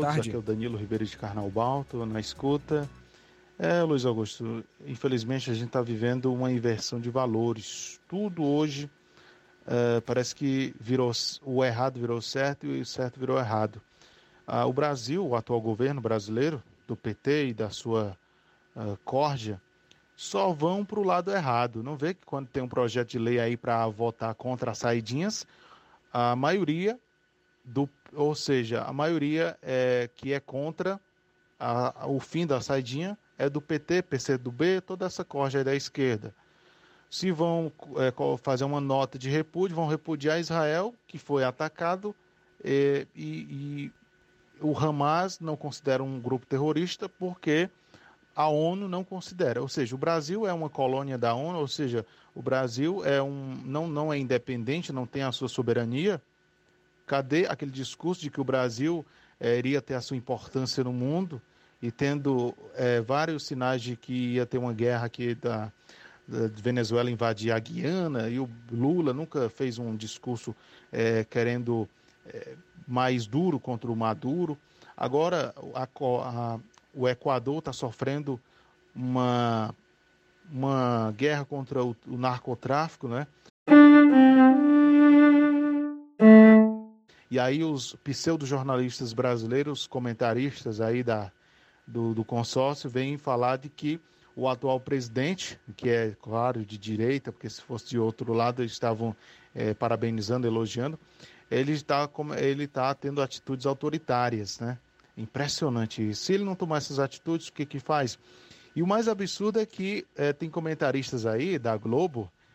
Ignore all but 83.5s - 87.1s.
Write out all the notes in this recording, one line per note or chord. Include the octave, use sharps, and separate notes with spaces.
D4
C4
D4
A3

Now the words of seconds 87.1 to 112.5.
E aí os pseudo-jornalistas brasileiros, comentaristas aí da, do, do consórcio, vêm falar de que o atual presidente, que é, claro, de direita, porque se fosse de outro lado eles estavam é, parabenizando, elogiando, ele está ele tá tendo atitudes autoritárias, né? Impressionante isso. Se ele não tomar essas atitudes, o que que faz? E o mais absurdo é que é, tem comentaristas aí da Globo,